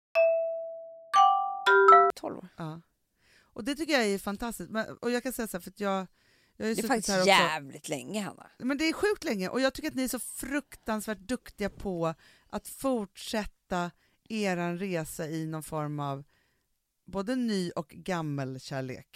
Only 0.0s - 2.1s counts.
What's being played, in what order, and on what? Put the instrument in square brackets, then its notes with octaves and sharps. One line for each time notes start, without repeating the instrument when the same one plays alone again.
[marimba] E5
F#5 G5 D6
G4 B5 F6
[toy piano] F5 E6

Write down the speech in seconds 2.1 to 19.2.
12 år. Ja. Och det tycker jag är fantastiskt. Men, och jag kan säga så här, för att jag, Det är faktiskt jävligt länge, Hanna. Men det är sjukt länge och jag tycker att ni är så fruktansvärt duktiga på att fortsätta eran resa i någon form av både ny och gammel kärlek.